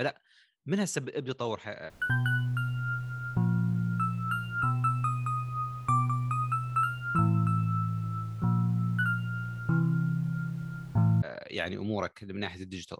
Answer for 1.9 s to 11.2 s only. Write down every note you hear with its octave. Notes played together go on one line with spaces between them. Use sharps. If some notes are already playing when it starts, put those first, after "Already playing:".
F#6
B2 G6
F#6
F6
A#2 F3
E6
F6
B2 E6
E6
D#6
D#6
B2 D6
D6
D#6
E6
E6
F6
A2 E3 E6
E6
A#2 F3
F#6
F6
C3 E3
A2 E3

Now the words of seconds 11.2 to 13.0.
يعني أمورك من ناحية ال digital.